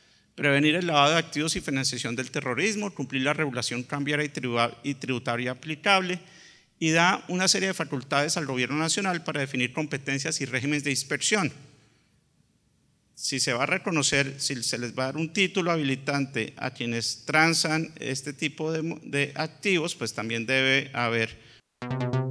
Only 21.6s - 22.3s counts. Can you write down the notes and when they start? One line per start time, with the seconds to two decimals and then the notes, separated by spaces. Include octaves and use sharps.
21.82 B2
21.91 C3
22.00 B2
22.13 C3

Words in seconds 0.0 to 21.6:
Prevenir el lavado de activos y financiación del terrorismo, cumplir la regulación cambiaria y tributaria aplicable y da una serie de facultades al gobierno nacional para definir competencias y regímenes de inspección si se va a reconocer, si se les va a dar un título habilitante a quienes transan este tipo de, activos, pues también debe haber